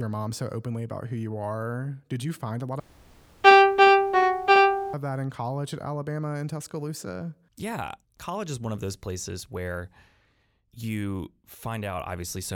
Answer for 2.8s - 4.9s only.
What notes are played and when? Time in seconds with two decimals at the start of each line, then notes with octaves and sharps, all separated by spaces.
3.44 G4
3.79 G4
4.14 F#4
4.48 G4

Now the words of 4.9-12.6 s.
of that in college at Alabama and Tuscaloosa? Yeah. College is one of those places where you find out obviously so